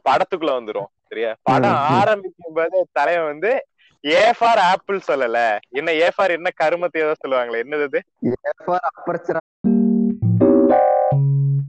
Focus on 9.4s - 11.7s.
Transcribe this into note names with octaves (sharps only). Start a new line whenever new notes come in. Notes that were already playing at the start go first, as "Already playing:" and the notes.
G3 A#3 G4
A2 F3
B3 C4 D#4 E4 G4 C#5
C5 D5 D#5 F#5 G5
C#3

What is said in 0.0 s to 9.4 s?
படத்துக்குள்ள வந்துரும் சரியா? படம் ஆரம்பிக்கும் போது தலைவன் வந்து ஏ ஃபார் ஆப்பிள் சொல்லல. என்ன ஏ ஃபார் என்ன கருமத்தை ஏதோ சொல்லுவாங்களே என்னது அது? அப்பர்ச்சர்